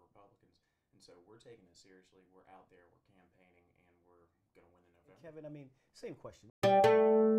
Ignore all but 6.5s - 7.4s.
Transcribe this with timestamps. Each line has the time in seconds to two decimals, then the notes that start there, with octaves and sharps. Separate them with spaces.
6.63 G3
6.84 A3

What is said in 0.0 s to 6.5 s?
Republicans. And so we're taking this seriously. We're out there, we're campaigning, and we're going to win in November. Kevin, I mean, same question.